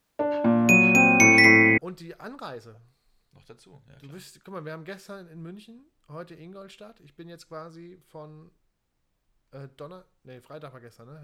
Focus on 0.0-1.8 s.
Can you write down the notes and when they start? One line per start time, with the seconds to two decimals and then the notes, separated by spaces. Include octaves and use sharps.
0.19 D4
0.44 A#2
0.69 F#3 D#7
0.95 C4 D#7
1.20 A2 C#7
1.38 B6
1.44 A2 C7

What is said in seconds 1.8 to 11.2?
und die Anreise. Noch dazu. Ja, Du klar. bist, guck mal, wir haben gestern in München, heute Ingolstadt. Ich bin jetzt quasi von äh, Donner, nee, Freitag war gestern, ne?